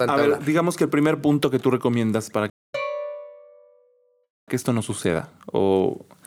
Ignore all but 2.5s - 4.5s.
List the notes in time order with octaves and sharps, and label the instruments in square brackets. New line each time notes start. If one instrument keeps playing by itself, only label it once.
[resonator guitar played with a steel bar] B4 C#5 D5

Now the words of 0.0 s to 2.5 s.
a ver, digamos que el primer punto que tú recomiendas para